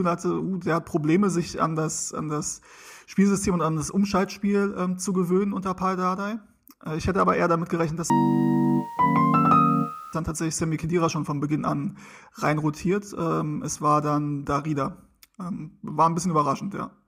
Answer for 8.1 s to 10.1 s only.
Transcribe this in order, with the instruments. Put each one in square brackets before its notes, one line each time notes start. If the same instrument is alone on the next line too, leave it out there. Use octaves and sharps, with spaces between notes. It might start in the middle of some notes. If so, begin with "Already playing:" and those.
Already playing: [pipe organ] D3 G3 B3 E4 [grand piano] A#5
[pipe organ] D#3 F#3 A#3 C#4 [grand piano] B5
[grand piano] C6
E6
E6
D#6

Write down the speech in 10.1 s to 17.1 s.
dann tatsächlich Sammy Kedira schon von Beginn an rein rotiert. Ähm, es war dann Darida. Ähm, war ein bisschen überraschend, ja.